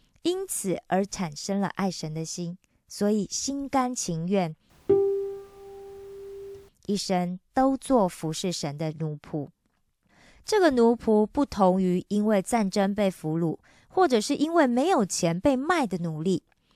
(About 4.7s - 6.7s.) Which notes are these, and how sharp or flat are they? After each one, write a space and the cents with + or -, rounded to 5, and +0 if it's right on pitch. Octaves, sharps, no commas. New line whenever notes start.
G4 +15